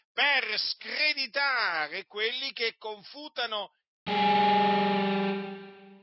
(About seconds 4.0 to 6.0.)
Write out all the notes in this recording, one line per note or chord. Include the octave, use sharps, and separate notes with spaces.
G3 G#4